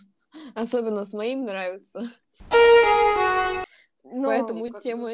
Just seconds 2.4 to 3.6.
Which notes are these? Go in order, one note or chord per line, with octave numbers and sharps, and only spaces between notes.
A#4
G#4
F#4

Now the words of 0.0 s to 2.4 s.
Особенно с моим нравится.